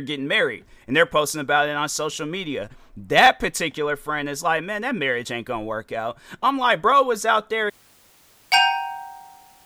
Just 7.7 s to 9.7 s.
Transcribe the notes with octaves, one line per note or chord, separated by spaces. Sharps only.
F#5 G5 A#5 G6 D#7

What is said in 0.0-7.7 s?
getting married and they're posting about it on social media. That particular friend is like man that marriage ain't gonna work out. I'm like bro was out there.